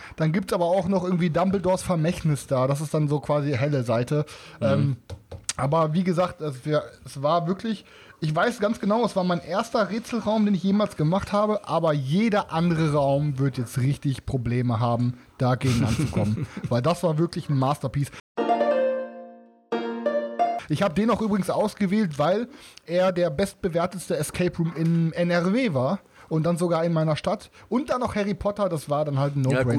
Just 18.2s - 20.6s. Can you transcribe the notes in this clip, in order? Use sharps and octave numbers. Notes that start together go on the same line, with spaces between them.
A#3 D4 F4 A#4
F5
D5
C5
A#3 F4 A#4
D5
F5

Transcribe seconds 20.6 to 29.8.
Ich habe den auch übrigens ausgewählt, weil er der bestbewertetste Escape Room in NRW war und dann sogar in meiner Stadt. Und dann noch Harry Potter, das war dann halt ein Ja, No-Brainer.